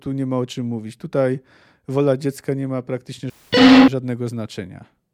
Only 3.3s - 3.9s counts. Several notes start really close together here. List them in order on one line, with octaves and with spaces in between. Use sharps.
B4 C4 C#4